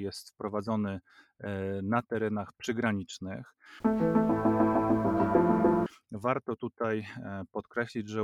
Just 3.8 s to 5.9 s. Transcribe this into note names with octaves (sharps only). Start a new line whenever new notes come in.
A3
E3
A3
A2
A2
A2
A2
A2
G2
G2
F3
A3
F3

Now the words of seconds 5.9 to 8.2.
Warto tutaj podkreślić, że